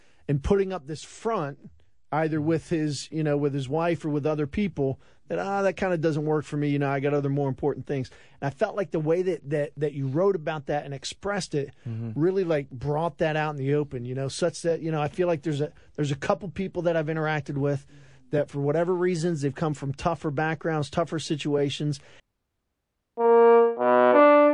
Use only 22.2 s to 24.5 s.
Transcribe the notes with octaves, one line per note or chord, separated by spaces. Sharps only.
A#3
B2
D4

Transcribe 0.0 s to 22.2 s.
And putting up this front, either with his, you know, with his wife or with other people, that ah, that kind of doesn't work for me. You know, I got other more important things. And I felt like the way that that that you wrote about that and expressed it really like brought that out in the open. You know, such that you know, I feel like there's a there's a couple people that I've interacted with that for whatever reasons they've come from tougher backgrounds, tougher situations,